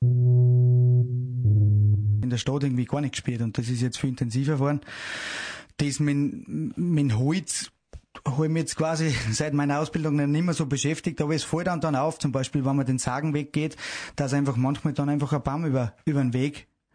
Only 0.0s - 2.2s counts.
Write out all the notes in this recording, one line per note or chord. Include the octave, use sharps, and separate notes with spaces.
B2
G#2